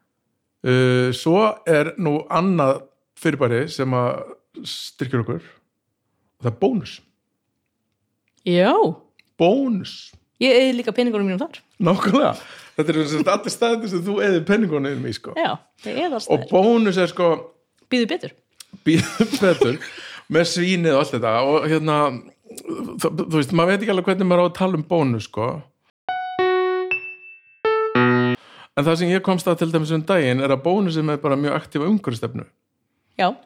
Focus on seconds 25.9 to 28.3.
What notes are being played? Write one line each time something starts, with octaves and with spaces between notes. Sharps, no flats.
F#5
F#4
E7
A4
B2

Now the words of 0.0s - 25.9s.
Uh, svo er nú annað fyrirbæri sem að styrkjur okkur og það er bónus. Já, bónus. Ég eði líka peningunum mínum þar. Nákvæmlega, þetta er sagt allir staðir sem þú eðir penningunum í sko. Já, það er og alltaf bónus er sko Býðu betur. býðum betur með svínið og allt þetta. Og hérna þú, þú veist, maður veit ekki alveg hvernig maður á að tala um bónus sko